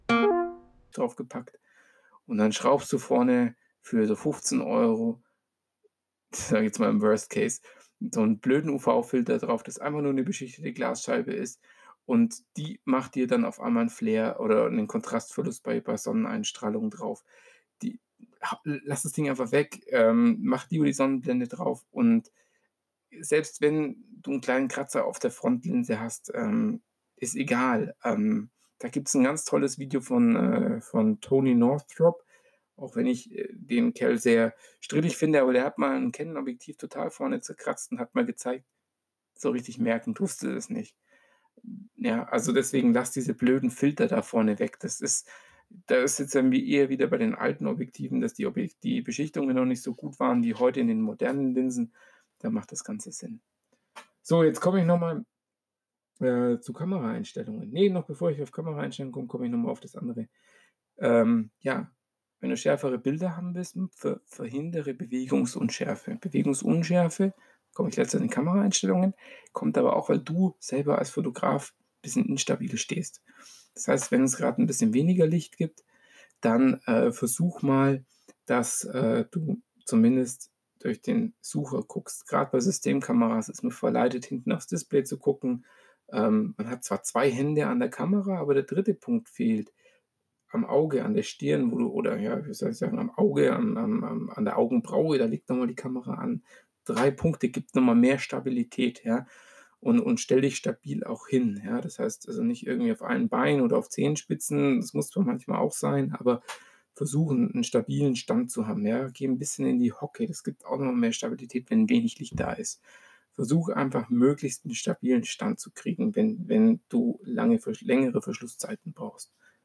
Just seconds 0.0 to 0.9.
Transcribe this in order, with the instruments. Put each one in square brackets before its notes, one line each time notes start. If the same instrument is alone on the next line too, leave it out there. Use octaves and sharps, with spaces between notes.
[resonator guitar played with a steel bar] A#3
[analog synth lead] G#4
F4